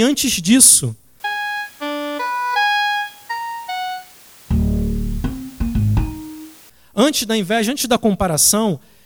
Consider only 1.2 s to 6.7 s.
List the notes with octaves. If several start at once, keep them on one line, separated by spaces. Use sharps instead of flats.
G#5
D4
B4
G#5
A#5
F#5
D1
C4
A#3
G#1
D#4